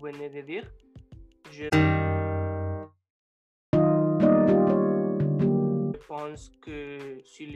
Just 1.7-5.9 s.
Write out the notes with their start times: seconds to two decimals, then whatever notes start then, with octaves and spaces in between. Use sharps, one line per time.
1.72 F#2 D#3 G3
3.73 D#3 F#3 D#4 F4 D#5
4.20 G3 A#3 B3 D#4 D5 D#5
4.47 G3 F4 G4
4.67 G3 C#5
5.20 D3
5.40 F#3 A#3 G4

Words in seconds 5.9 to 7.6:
pense que s'il